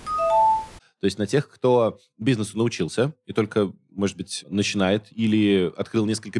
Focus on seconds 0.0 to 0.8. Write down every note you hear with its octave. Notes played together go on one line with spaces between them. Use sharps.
D#6
E5
A5